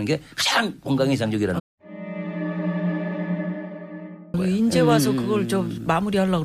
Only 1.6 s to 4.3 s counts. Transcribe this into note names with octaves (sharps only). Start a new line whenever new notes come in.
F3 F#3 G#3 A3 D4 D#4